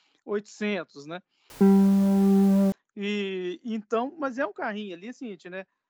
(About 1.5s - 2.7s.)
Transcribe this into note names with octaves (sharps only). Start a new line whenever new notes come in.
G3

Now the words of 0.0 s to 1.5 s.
800, né?